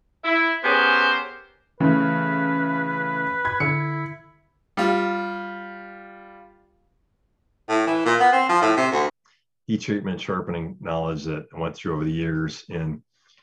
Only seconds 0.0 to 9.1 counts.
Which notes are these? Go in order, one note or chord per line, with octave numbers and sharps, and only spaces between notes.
E4
B3 C#4 G4 G#4 A#4 C5
C#3 E3 A3 B4
B5 G#6
D3 E4 C#7
G3 F4
A2
E3
A#2
B3
C4
F3
A2
C3
D2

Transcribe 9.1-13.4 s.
heat treatment sharpening knowledge that I went through over the years in